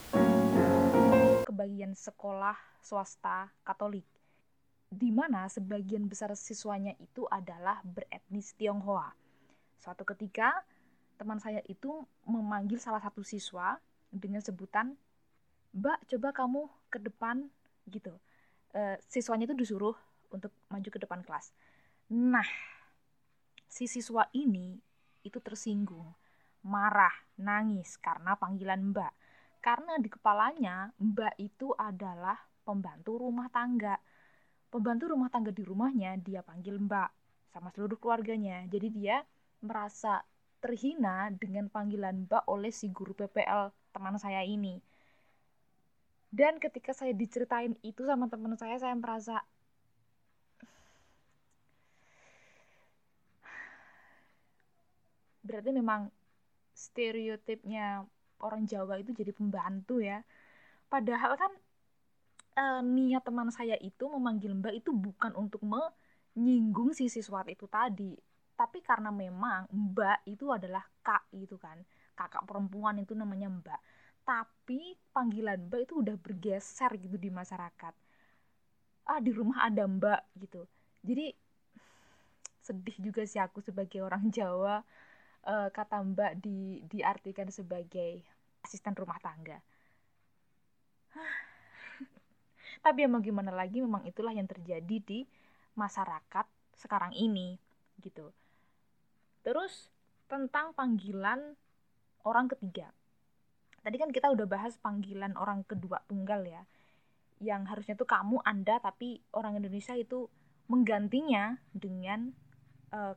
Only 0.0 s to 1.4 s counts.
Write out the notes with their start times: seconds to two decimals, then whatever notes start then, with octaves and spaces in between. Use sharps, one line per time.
0.13 A2 F#3 A#3 C#4 C#5
0.53 F#1 F#2 F3 A#3 C#4
0.92 A2 F3 A#3 C#4 A#4
1.12 C5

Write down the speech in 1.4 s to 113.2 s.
kebagian sekolah swasta Katolik. Di mana sebagian besar siswanya itu adalah beretnis Tionghoa. Suatu ketika teman saya itu memanggil salah satu siswa dengan sebutan Mbak, coba kamu ke depan gitu. E, siswanya itu disuruh untuk maju ke depan kelas. Nah, si siswa ini itu tersinggung, marah, nangis karena panggilan Mbak. Karena di kepalanya Mbak itu adalah pembantu rumah tangga. Pembantu rumah tangga di rumahnya dia panggil Mbak sama seluruh keluarganya. Jadi dia merasa terhina dengan panggilan Mbak oleh si guru PPL teman saya ini. Dan ketika saya diceritain itu sama teman saya saya merasa berarti memang stereotipnya orang Jawa itu jadi pembantu ya. Padahal kan e, niat teman saya itu memanggil mbak itu bukan untuk menyinggung si siswa itu tadi. Tapi karena memang mbak itu adalah kak gitu kan kakak perempuan itu namanya mbak. Tapi panggilan mbak itu udah bergeser gitu di masyarakat. Ah di rumah ada mbak gitu. Jadi sedih juga sih aku sebagai orang Jawa uh, kata mbak di diartikan sebagai asisten rumah tangga. Tapi ya mau gimana lagi memang itulah yang terjadi di masyarakat sekarang ini gitu. Terus tentang panggilan orang ketiga. Tadi kan kita udah bahas panggilan orang kedua tunggal ya yang harusnya tuh kamu anda tapi orang Indonesia itu menggantinya dengan uh,